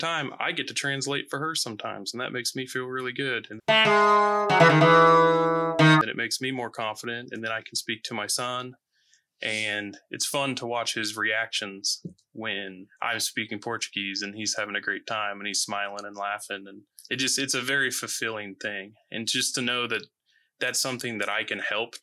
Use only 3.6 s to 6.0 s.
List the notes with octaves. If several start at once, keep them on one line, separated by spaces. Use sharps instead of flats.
A3
G#3
F#3
E3
D#3
E3
D#3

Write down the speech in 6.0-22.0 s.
then it makes me more confident, and then I can speak to my son. And it's fun to watch his reactions when I'm speaking Portuguese and he's having a great time and he's smiling and laughing. And it just, it's a very fulfilling thing. And just to know that that's something that I can help